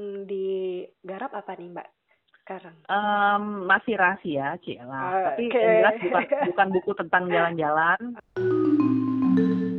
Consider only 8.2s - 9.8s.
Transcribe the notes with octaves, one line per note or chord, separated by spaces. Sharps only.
A#2 G3 F#4
D#4
D4
A#2 G3 C4
C4
A2 F#3 A3 C4
A4
A4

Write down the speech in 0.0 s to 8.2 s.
digarap apa nih Mbak? Sekarang. Em, masih rahasia, Cila. Ah, Tapi yang jelas bukan bukan buku tentang jalan-jalan.